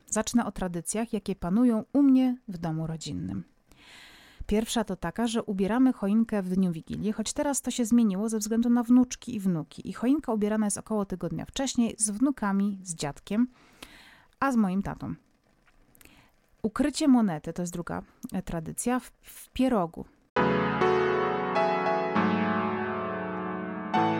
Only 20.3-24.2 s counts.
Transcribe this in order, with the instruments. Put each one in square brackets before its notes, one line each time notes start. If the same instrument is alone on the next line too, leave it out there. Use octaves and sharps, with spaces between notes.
[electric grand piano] E2 C#3 F#3 A3 G#4 B4
F#4 A4
E5 G#5
E5 G#5
G#2 F#3 A3
A2 E3 A3 F#5 A5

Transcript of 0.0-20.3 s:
Zacznę o tradycjach, jakie panują u mnie w domu rodzinnym. Pierwsza to taka, że ubieramy choinkę w dniu Wigilii, choć teraz to się zmieniło ze względu na wnuczki i wnuki. I choinka ubierana jest około tygodnia wcześniej z wnukami, z dziadkiem, a z moim tatą. Ukrycie monety to jest druga e, tradycja w, w pierogu.